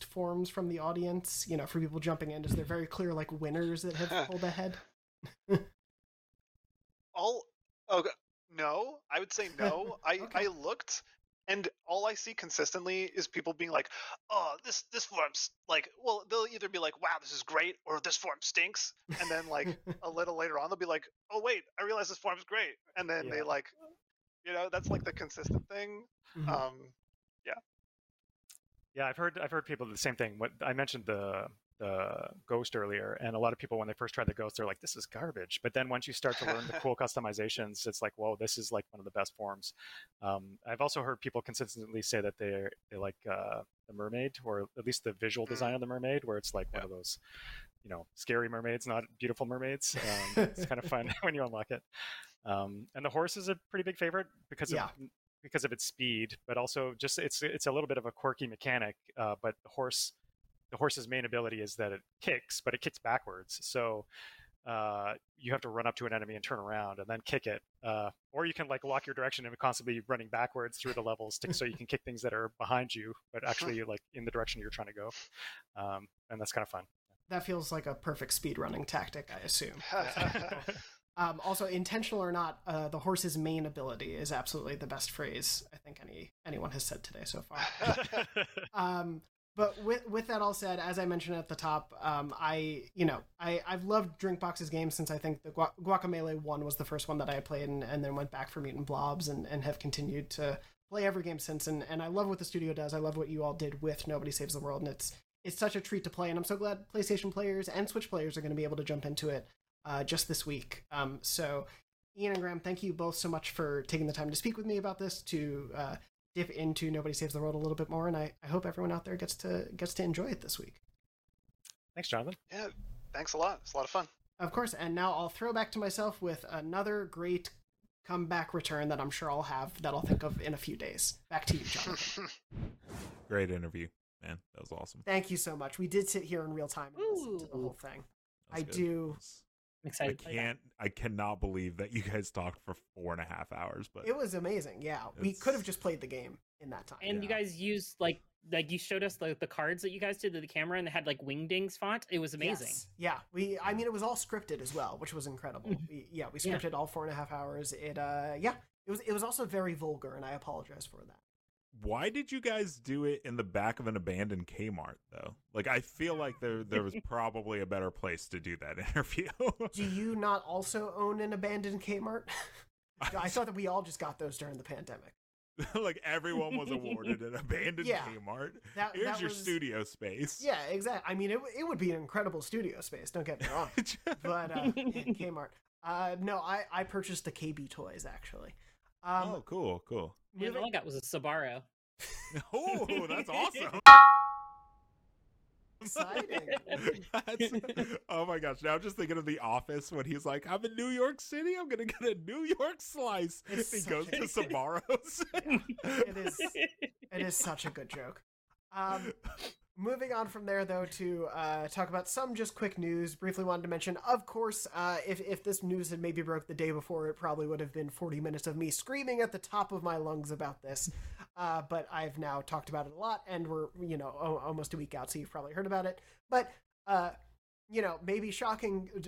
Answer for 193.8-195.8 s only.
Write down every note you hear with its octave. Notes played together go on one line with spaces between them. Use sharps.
G#5 C#6 E6 F6 A#6